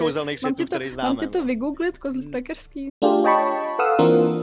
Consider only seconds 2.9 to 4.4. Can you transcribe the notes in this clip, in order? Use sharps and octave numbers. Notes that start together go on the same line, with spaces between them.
A3 D4 F4 G4 G#4
C#5 D#5 G5 A5 B5 C#6
A4 B4 F5 F#5 D#6 E6
E3 A#3 C4 D4 F4 A#4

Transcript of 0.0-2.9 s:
kouzelných Mám světů, ti, to, který známe. mám ti to vygooglit, kozlík lékařský?